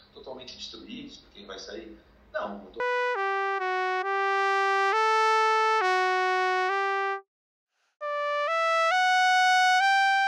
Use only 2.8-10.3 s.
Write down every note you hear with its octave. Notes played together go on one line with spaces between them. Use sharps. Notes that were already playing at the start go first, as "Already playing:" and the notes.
Already playing: B4
G4
F#4
G4
A4
F#4
G4
D5
E5
F#5
G5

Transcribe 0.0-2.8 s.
totalmente destruídos por quem vai sair. Não, muito